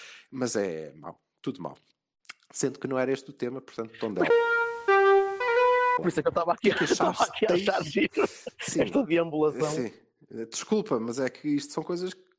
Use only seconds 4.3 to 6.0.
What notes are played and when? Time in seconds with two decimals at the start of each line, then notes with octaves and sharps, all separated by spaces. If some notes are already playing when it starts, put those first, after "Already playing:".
Already playing: A#4
4.88 G4
5.40 B4
5.48 A#4
5.56 B4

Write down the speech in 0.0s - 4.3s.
Mas é mau, tudo mau. Sendo que não era este o tema, portanto, Mas Tondela.